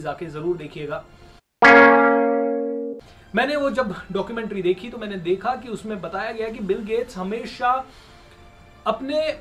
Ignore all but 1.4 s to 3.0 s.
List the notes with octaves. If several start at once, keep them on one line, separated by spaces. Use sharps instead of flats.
A#3 C#4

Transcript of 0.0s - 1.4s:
जाके ज़रूर देखिएगा।